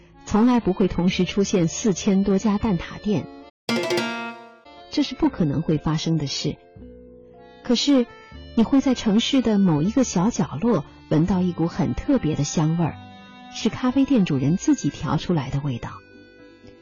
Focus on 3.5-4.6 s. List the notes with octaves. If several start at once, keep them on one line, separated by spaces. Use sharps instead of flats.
A#3
F3
E4
F3
A#3